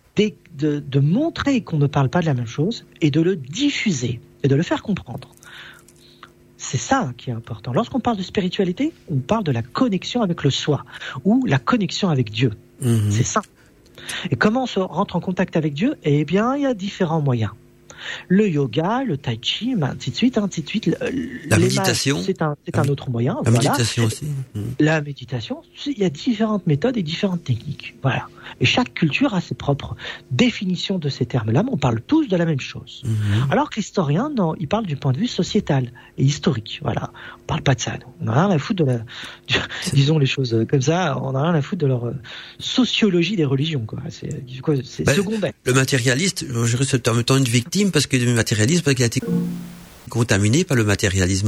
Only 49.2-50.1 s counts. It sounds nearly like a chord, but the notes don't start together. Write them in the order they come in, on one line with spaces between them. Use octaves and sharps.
A#3 F3 C#3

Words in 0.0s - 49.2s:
de montrer qu'on ne parle pas de la même chose et de le diffuser et de le faire comprendre. C'est ça qui est important. Lorsqu'on parle de spiritualité, on parle de la connexion avec le soi ou la connexion avec Dieu. Mhm. C'est ça. Et comment on se rentre en contact avec Dieu? Eh bien, il y a différents moyens. Le yoga, le tai chi, ainsi de suite, ainsi de suite. Le- La méditation. c'est un, c'est un autre moyen. La voilà. méditation aussi. La méditation, c'est- il y a différentes méthodes et différentes techniques. Voilà. Et chaque culture a ses propres définitions de ces termes-là, mais on parle tous de la même chose. Mhm. Alors que l'historien, non, il parle du point de vue sociétal et historique. Voilà. On parle pas de ça. On n'a rien à foutre de la, du- disons les choses comme ça, on n'a rien à foutre de leur euh, sociologie des religions, quoi. C'est, c'est Ben, secondaire. Le matérialiste, je reste en même temps une victime parce que le matérialisme, parce qu'il a été